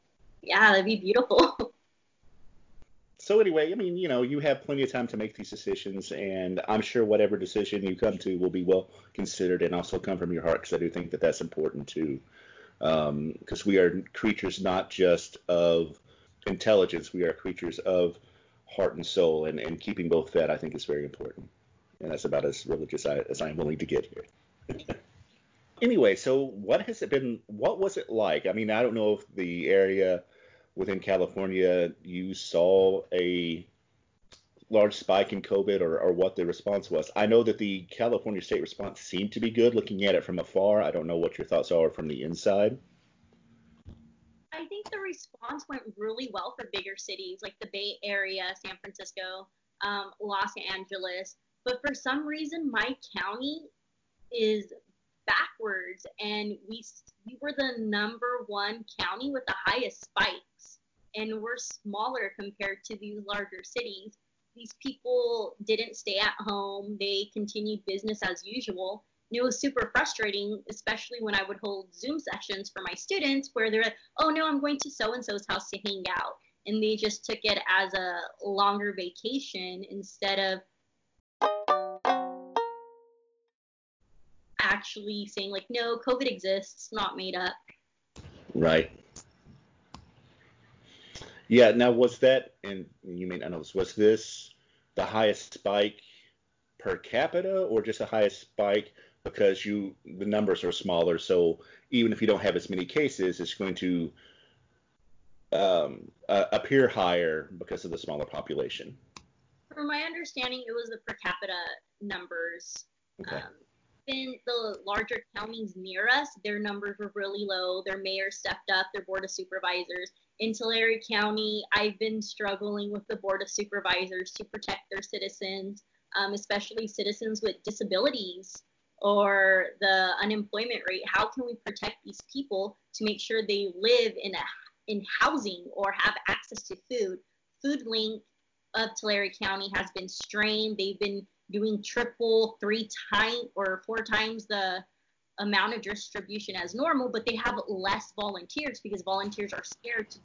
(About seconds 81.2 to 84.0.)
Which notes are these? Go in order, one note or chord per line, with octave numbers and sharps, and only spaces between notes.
G#4 C5 D#5
F#3 D5
F#3 C4 F#4
A#4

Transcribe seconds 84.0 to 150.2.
actually saying, like, no, COVID exists, not made up. Right. Yeah. Now, was that, and you may not know this, was this the highest spike per capita or just the highest spike because you the numbers are smaller. So even if you don't have as many cases it's going to um, uh, appear higher because of the smaller population. From my understanding it was the per capita numbers okay. um, in the larger counties near us their numbers were really low. Their mayor stepped up their board of supervisors. In Tulare County, I've been struggling with the Board of Supervisors to protect their citizens um, especially citizens with disabilities or the unemployment rate. How can we protect these people to make sure they live in a in housing or have access to food? Food Link of Tulare County has been strained. They've been doing triple, three times or four times the amount of distribution as normal, but they have less volunteers because volunteers are scared to